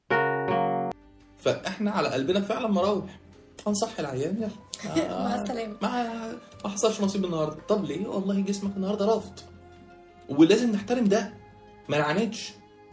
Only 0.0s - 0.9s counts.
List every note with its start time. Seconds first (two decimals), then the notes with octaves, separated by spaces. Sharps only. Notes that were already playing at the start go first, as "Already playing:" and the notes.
0.10 C#3 F#4 A#4
0.48 F#3 A#3